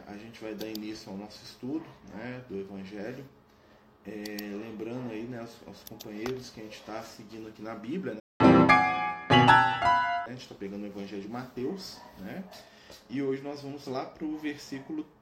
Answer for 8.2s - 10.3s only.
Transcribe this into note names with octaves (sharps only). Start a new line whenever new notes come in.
F2 A#2 E3 G3 C4
F#5 G#5 D6 G#6 C7 D7
G#1 B2 G#5 B6 F7 F#7
G5 A5 A#5 E6 F#6 G#6
F5 B5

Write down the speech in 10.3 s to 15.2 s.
a gente está pegando o Evangelho de Mateus, né? e hoje nós vamos lá para o versículo